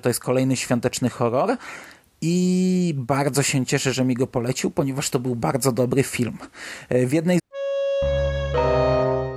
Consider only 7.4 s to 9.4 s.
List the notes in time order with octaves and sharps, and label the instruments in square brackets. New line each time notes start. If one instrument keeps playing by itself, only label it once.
[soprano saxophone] C#5
[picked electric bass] C#2
[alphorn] C3 [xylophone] B4 A#5 [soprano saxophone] D#5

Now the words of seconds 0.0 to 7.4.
to jest kolejny świąteczny horror i bardzo się cieszę, że mi go polecił, ponieważ to był bardzo dobry film. E, w jednej